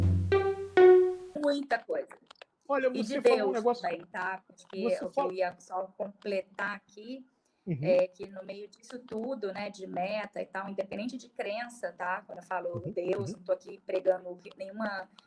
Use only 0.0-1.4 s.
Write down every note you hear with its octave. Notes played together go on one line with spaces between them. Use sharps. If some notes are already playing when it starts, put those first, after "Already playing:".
Already playing: F#2 E3
G4
F#4